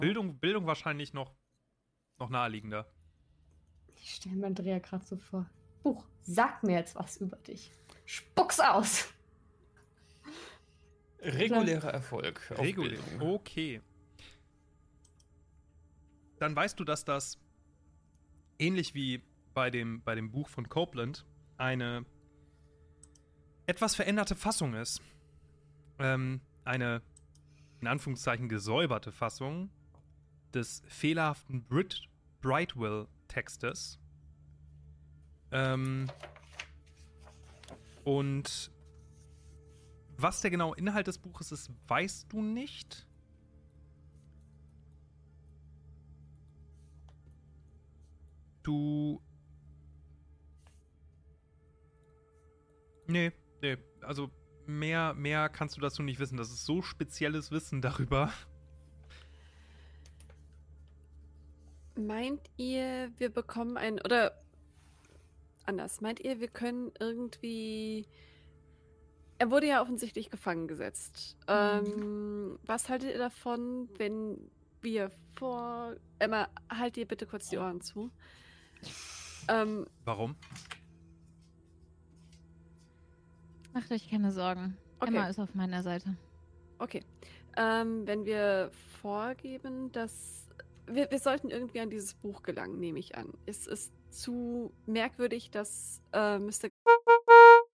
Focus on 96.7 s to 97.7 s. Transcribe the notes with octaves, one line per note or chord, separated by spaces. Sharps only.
A#4
A#4
A#4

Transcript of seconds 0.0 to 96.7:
Bildung, Bildung wahrscheinlich noch, noch naheliegender. Ich stelle mir Andrea gerade so vor. Buch, sag mir jetzt was über dich. Spuck's aus. regulärer Erfolg. Regulär. Okay. Dann weißt du, dass das ähnlich wie bei dem, bei dem Buch von Copeland eine etwas veränderte Fassung ist. Ähm, eine in Anführungszeichen gesäuberte Fassung des fehlerhaften Brit Brightwell-Textes. Ähm, und was der genaue Inhalt des Buches ist, weißt du nicht. Du. Nee, nee. Also mehr, mehr kannst du dazu nicht wissen. Das ist so spezielles Wissen darüber. Meint ihr, wir bekommen ein. Oder anders, meint ihr, wir können irgendwie. Er wurde ja offensichtlich gefangen gesetzt. Ähm, was haltet ihr davon, wenn wir vor. Emma, halt dir bitte kurz die Ohren zu. Ähm, Warum? Macht euch keine Sorgen. Okay. Emma ist auf meiner Seite. Okay. Ähm, wenn wir vorgeben, dass wir, wir sollten irgendwie an dieses Buch gelangen, nehme ich an. Es ist zu merkwürdig, dass äh, Mr.